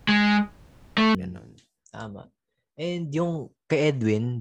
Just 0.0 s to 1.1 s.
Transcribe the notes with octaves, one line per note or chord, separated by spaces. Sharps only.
G#3
A3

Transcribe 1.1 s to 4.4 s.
Ganon. Tama. And yung kay Edwin,